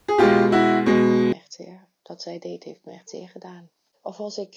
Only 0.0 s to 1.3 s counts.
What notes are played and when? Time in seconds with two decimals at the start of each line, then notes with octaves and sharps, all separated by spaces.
0.08 G#4
0.18 B2 G#3 F4 G4
0.52 E4 F#4
0.86 B2 G#3